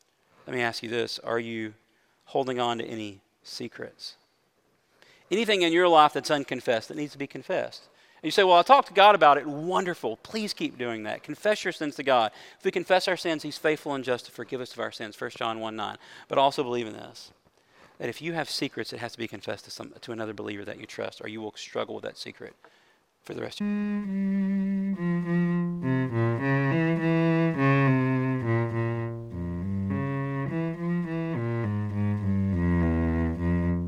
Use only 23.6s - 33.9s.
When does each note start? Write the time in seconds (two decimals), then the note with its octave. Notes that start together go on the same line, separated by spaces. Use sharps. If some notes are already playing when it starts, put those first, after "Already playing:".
Already playing: G#3
24.09 G3
24.96 F3
25.25 F3
25.83 C3
26.13 A#2
26.41 C#3
26.71 E3
26.99 E3
27.57 C#3
27.87 C3
28.45 A#2
28.73 A#2
29.32 F2
29.62 G2
29.90 C#3
30.48 E3
30.77 F3
31.07 E3
31.36 A#2
31.64 G#2
31.93 G#2
32.23 G2
32.52 F2
32.81 E2
33.39 F2